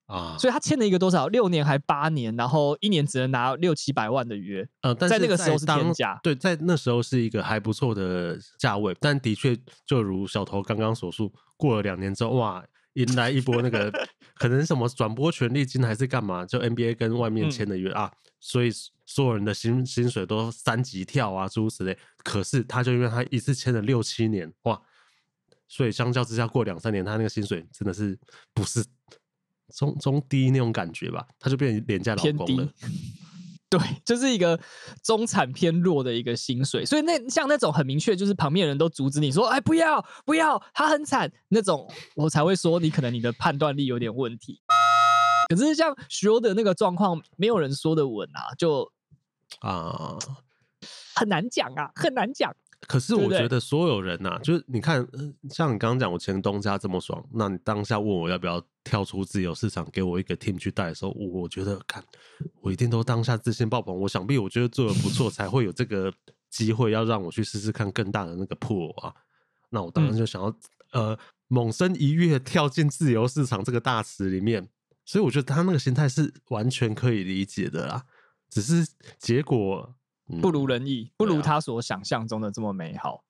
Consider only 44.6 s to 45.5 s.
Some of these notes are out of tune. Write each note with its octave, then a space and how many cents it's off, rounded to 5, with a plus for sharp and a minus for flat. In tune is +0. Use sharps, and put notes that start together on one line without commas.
F5 +0 D#6 +45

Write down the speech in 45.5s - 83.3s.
可是像徐欧的那个状况，没有人说的稳啊，就啊很难讲啊，很难讲。可是我觉得所有人呐、啊，就是你看，像你刚刚讲我前东家这么爽，那你当下问我要不要跳出自由市场，给我一个 team 去带的时候，我觉得看 我一定都当下自信爆棚。我想必我觉得做的 不错，才会有这个 机会要让我去试试看更大的那个 pool 啊。那我当然就想要、嗯、呃猛身一跃跳进自由市场这个大池里面。所以我觉得他那个心态是完全可以理解的啦，只是结果。不如人意，不如他所想象中的这么美好。